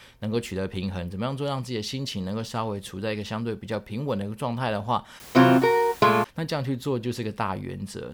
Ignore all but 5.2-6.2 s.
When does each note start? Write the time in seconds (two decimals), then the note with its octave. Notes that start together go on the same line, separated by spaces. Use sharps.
5.35 C3 E3 F#3 C4 F4
5.62 F#4 A#4
6.02 A#2 G#3 A3 F4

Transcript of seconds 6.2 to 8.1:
那这样去做就是一个大原则。